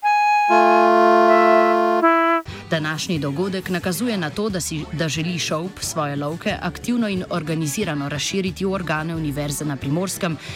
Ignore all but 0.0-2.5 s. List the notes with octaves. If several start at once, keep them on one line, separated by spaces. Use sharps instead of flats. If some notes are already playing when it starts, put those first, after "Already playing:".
G#5
A3 F4
E5
E4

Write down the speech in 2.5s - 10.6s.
Današnji dogodek nakazuje na to, da, si, da želi šov svoje lovke aktivno in organizirano razširiti v organe univerze na primorskem,